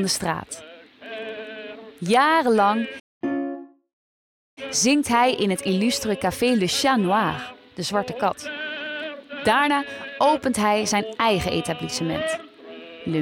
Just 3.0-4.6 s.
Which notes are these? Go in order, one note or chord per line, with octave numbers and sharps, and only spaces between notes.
C#4 F4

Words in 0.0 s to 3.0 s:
de straat. Jarenlang